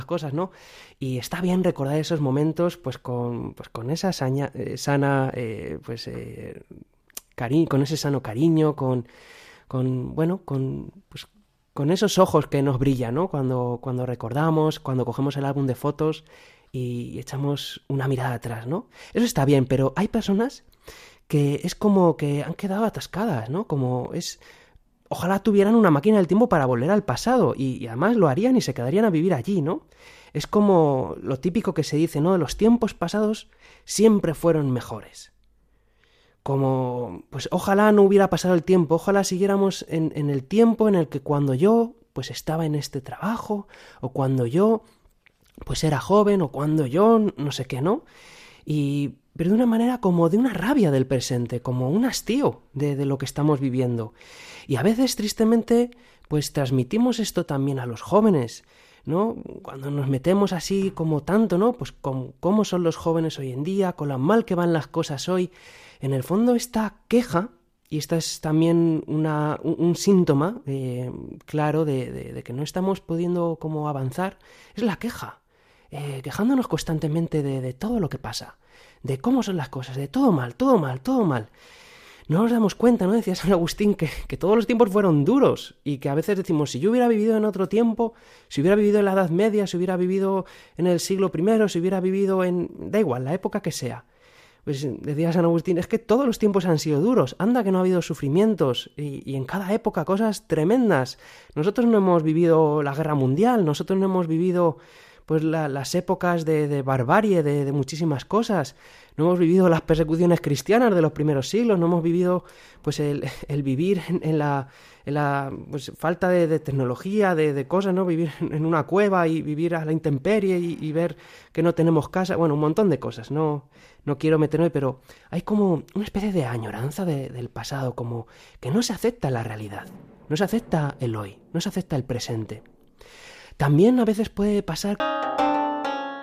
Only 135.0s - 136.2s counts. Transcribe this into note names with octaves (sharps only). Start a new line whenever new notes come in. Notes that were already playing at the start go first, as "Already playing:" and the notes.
Already playing: C#4 D#4
C3
C4 D4
A3
F3 C#4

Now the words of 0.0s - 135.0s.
cosas, ¿no? Y está bien recordar esos momentos, pues con, pues con esa saña- eh, sana, pues, cari- con ese sano cariño, con, con bueno, con, pues, con esos ojos que nos brillan, ¿no? Cuando, cuando recordamos, cuando cogemos el álbum de fotos y echamos una mirada atrás, ¿no? Eso está bien, pero hay personas que es como que han quedado atascadas, ¿no? Como es... Ojalá tuvieran una máquina del tiempo para volver al pasado y, y además lo harían y se quedarían a vivir allí, ¿no? Es como lo típico que se dice, ¿no? Los tiempos pasados siempre fueron mejores como, pues ojalá no hubiera pasado el tiempo, ojalá siguiéramos en, en, el tiempo en el que cuando yo, pues estaba en este trabajo, o cuando yo, pues era joven, o cuando yo, no sé qué, ¿no? Y, pero de una manera como de una rabia del presente, como un hastío de, de lo que estamos viviendo. Y a veces, tristemente, pues transmitimos esto también a los jóvenes, ¿no? Cuando nos metemos así como tanto, ¿no? Pues con cómo son los jóvenes hoy en día, con lo mal que van las cosas hoy. En el fondo esta queja, y esta es también una, un, síntoma eh, claro de, de, de, que no estamos pudiendo como avanzar, es la queja. Eh, quejándonos constantemente de, de todo lo que pasa, de cómo son las cosas, de todo mal, todo mal, todo mal no nos damos cuenta, ¿no? Decía San Agustín que, que, todos los tiempos fueron duros y que a veces decimos, si yo hubiera vivido en otro tiempo, si hubiera vivido en la Edad Media, si hubiera vivido en el siglo I, si hubiera vivido en... da igual, la época que sea. Pues decía San Agustín, es que todos los tiempos han sido duros, anda que no ha habido sufrimientos y, en cada época cosas tremendas. Nosotros no hemos vivido la guerra mundial, nosotros no hemos vivido pues las épocas de, barbarie, de, muchísimas cosas. No hemos vivido las persecuciones cristianas de los primeros siglos, no hemos vivido pues el, vivir en, la, la pues, falta de, tecnología, de, cosas, ¿no? Vivir en una cueva y vivir a la intemperie y, ver que no tenemos casa, bueno, un montón de cosas, no, no quiero meterme, pero hay como una especie de añoranza del pasado, como que no se acepta la realidad, no se acepta el hoy, no se acepta el presente. También a veces puede pasar